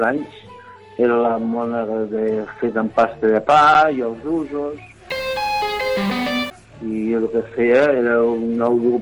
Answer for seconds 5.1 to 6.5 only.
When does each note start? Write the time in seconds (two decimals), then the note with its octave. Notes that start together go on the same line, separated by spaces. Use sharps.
5.12 C5
5.37 G#5
5.62 G#4
5.81 C5
5.97 G3
6.11 B3
6.26 D5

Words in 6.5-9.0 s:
i el que es feia era un dur